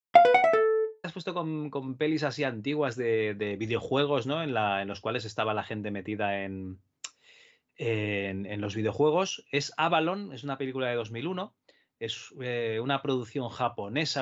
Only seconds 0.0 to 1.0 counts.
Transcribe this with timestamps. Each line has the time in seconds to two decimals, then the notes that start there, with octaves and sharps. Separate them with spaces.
0.15 F5
0.25 B4
0.34 F#5
0.44 E5
0.53 A4